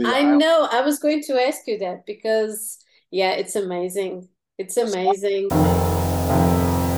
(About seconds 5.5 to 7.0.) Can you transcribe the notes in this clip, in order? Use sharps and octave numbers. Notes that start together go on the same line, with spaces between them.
F1 F2 C3 D#3
F1 F2 C3 D#3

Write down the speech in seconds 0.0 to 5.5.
I know. I was going to ask you that because yeah, it's amazing. It's amazing.